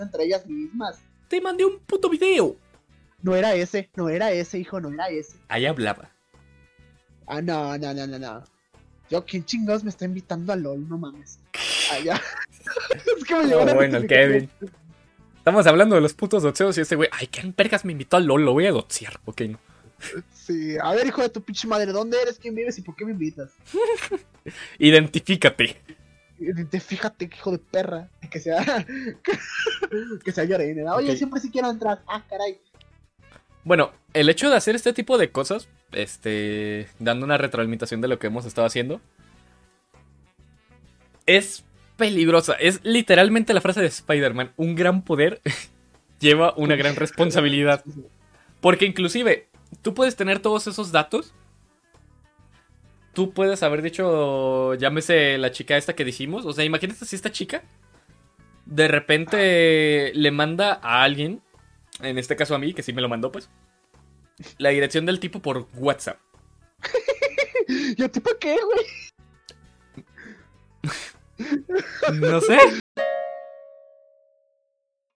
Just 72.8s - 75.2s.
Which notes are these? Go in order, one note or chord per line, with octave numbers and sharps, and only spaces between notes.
C#5 D#5 F5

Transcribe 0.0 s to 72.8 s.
entre ellas mismas. Te mandé un puto video. No era ese, no era ese, hijo, no era ese. Ahí hablaba. Ah, no, no, no, no, no. Yo, ¿quién chingados me está invitando a LOL? No mames. Ya. es que me Oh, una bueno, el. Kevin. Estamos hablando de los putos doceos y ese güey, ay, ¿qué vergas me invitó a LOL? Lo voy a docear. Ok, no. Sí, a ver, hijo de tu pinche madre, ¿dónde eres? ¿Quién vives y por qué me invitas? Identifícate. Y te- Fíjate, hijo de perra, que sea, que sea Llorena. ¿no? Oye, siempre sí quiero entrar. Ah, caray. Bueno, el hecho de hacer este tipo de cosas, este, dando una retroalimentación de lo que hemos estado haciendo, es peligrosa. Es literalmente la frase de Spider-Man, un gran poder lleva una gran responsabilidad. Porque inclusive, tú puedes tener todos esos datos. Tú puedes haber dicho, llámese la chica esta que dijimos. O sea, imagínate si esta chica de repente le manda a alguien, en este caso a mí, que sí me lo mandó pues, la dirección del tipo por WhatsApp. ¿Yo tipo qué, güey? No sé.